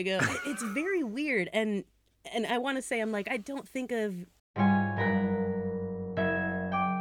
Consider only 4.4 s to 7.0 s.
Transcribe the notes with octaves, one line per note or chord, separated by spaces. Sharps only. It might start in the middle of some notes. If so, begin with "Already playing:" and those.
G#2 G3 G#3 F4 C#5 G#5
F#1 G2 A#4 A#5 B5 F#6
F#1 E5 G#6
G5 D6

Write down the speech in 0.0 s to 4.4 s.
go it's very weird and and i want to say i'm like i don't think of